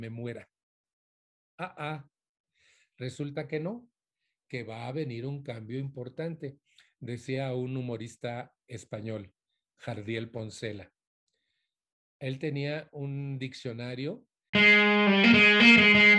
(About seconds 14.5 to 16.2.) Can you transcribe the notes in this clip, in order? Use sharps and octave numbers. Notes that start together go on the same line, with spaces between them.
G#3
G3
A#3
G#3
A#3
G#3
G#3